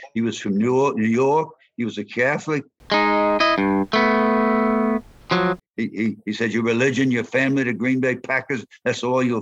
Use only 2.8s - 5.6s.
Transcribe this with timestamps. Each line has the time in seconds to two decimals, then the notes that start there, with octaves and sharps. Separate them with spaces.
2.92 G#3 D#4
3.40 E4 D#5
3.58 G2
3.93 A3 B3
5.31 F3 F#3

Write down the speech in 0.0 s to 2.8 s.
He was from New York. New York. He was a Catholic.